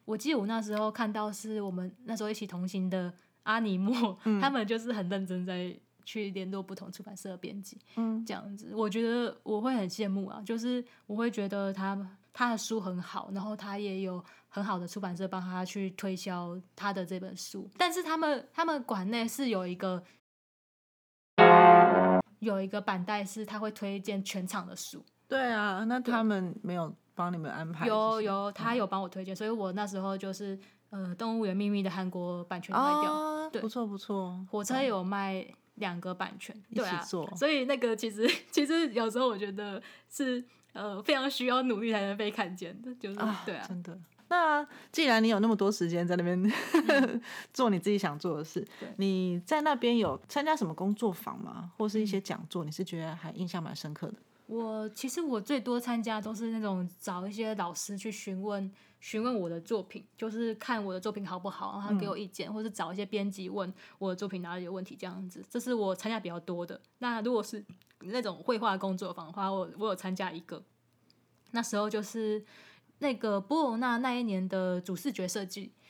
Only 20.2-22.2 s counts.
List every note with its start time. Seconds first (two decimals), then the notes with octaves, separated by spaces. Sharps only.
21.38 F3 G#3 F#4 A#5
21.86 F#2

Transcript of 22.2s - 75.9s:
有一个板带是他会推荐全场的书，对啊，那他们没有帮你们安排？有有，他有帮我推荐，所以我那时候就是呃，《动物园秘密》的韩国版权卖掉，哦，对。不错不错，火车也有卖两个版权，一对啊。所以那个其实 其实有时候我觉得是呃非常需要努力才能被看见的，就是、对啊，真的。那既然你有那么多时间在那边做你自己想做的事，你在那边有参加什么工作坊吗？或是一些讲座？你是觉得还印象蛮深刻的？我其实我最多参加都是那种找一些老师去询问询问我的作品，就是看我的作品好不好，然后他给我意见，或是找一些编辑问我的作品哪里有问题这样子，这是我参加比较多的。那如果是那种绘画工作坊的话，我我有参加一个，那时候就是那个波罗纳那一年的主视觉设计。